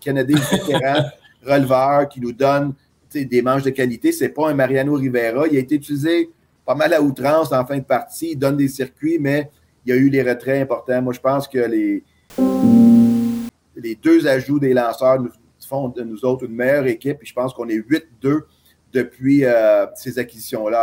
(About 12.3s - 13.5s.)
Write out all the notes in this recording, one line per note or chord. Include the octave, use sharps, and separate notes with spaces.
G3 C4
A#2
A#3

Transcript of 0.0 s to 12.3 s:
Kennedy, vétéran, releveur, qui nous donne des manches de qualité. C'est pas un Mariano Rivera. Il a été utilisé pas mal à outrance en fin de partie. Il donne des circuits, mais il y a eu des retraits importants. Moi, je pense que les,